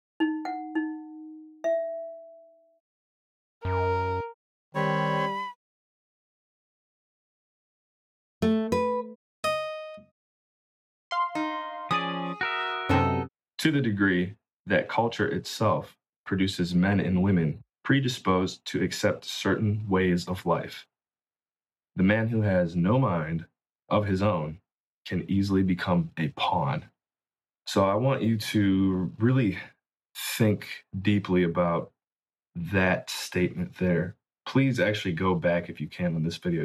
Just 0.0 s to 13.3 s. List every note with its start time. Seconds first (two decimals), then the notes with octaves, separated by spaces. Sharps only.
0.20 D#4
0.45 F#5
0.75 D#4
1.64 E5
3.65 F#2 A#4
4.75 D#3 G3 C4 C#5 B5
8.42 A3
8.72 B4
9.44 D#5
11.11 F5 C6
11.35 D#4
11.91 F3 C#4 G#4 D5 D#6
12.41 F#4 A#4 E5
12.89 F#2 C3 B3 D#4 A4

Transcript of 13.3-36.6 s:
to the degree that culture itself produces men and women predisposed to accept certain ways of life. The man who has no mind of his own can easily become a pawn. So I want you to really think deeply about that statement there, please actually go back if you can on this video.